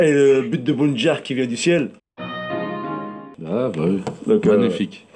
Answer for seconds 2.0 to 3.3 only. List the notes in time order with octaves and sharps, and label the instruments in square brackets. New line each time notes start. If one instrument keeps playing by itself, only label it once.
[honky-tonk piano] B2 F#3 B3 [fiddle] D#5
[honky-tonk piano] C#3 F3 G#3 D#4 [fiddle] F4
[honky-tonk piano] D#3 G#3 C#4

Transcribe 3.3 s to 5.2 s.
Ah, bah oui. Donc, euh, Magnifique.